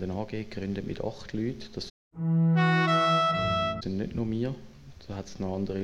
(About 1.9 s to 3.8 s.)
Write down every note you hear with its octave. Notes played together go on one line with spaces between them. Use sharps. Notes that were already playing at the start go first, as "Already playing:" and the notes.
E3
F#4
E5
A1 F#2 E5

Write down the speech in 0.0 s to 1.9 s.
eine AG gegründet mit acht Leuten, das